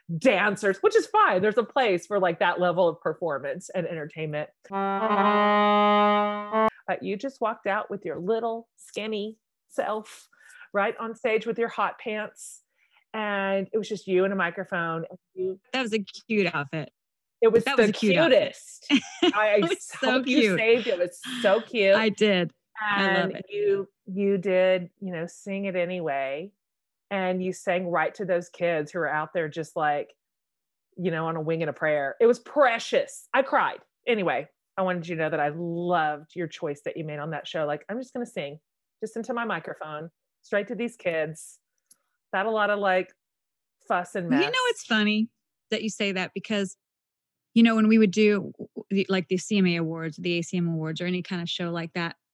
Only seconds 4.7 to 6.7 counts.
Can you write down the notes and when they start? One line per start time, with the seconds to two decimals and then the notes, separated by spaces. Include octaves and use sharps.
4.71 G3
5.00 A3
5.08 G#3
5.16 G3
5.23 G#3
6.52 A3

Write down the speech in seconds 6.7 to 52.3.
But you just walked out with your little skinny self right on stage with your hot pants. And it was just you and a microphone. And you that was a cute outfit. It was That the was cutest. I It was so hope you saved it. It was so cute. I did. I love and it. you you did, you know, sing it anyway. And you sang right to those kids who are out there just like, you know, on a wing and a prayer. It was precious. I cried. Anyway, I wanted you to know that I loved your choice that you made on that show. Like, I'm just gonna sing just into my microphone, straight to these kids. Not a lot of like fuss and mess. You know, it's funny. that you say that because you know when we would do like the CMA awards, the ACM awards or any kind of show like that,